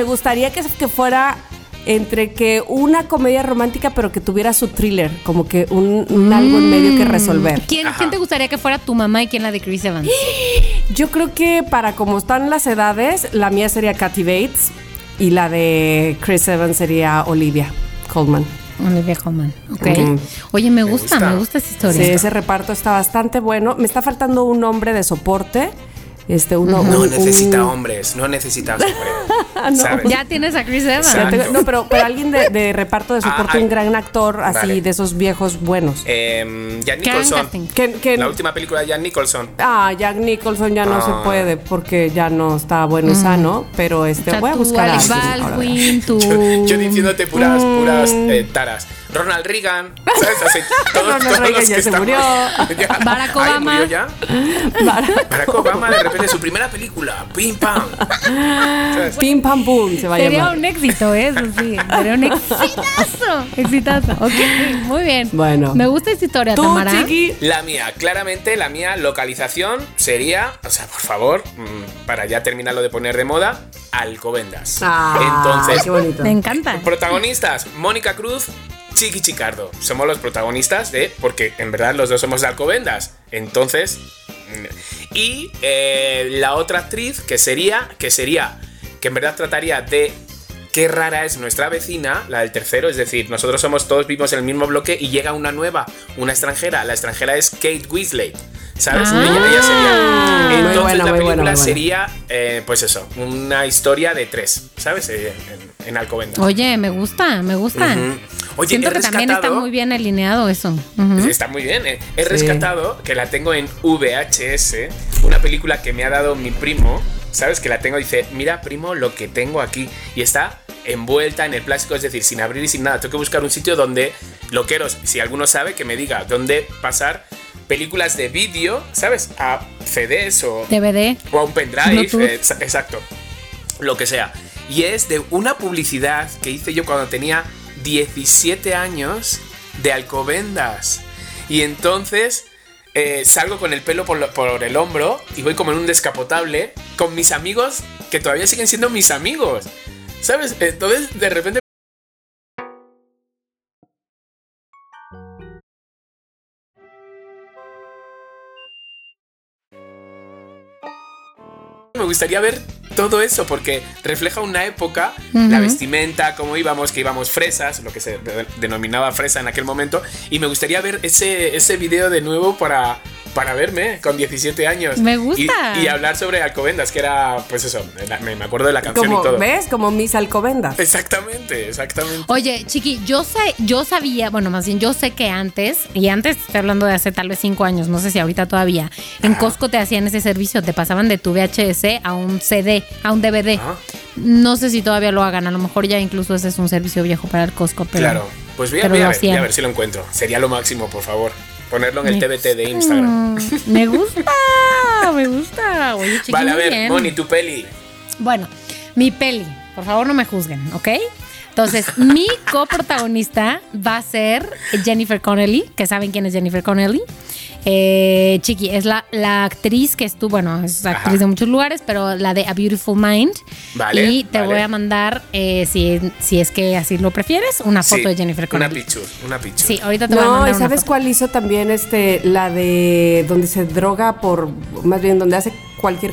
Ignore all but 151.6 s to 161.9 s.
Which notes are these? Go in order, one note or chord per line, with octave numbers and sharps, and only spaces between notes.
B3 F4 G4 A#4 C#5
C#6
A5 A#5 D6 F#6 G6
F2 F#3 A#4 F#5
G#1 E3 F#4 G4 F#6 A#6
G4 E5
C5
F7
G2 C#5
D4 A#5 D#6
D#1 A3 C6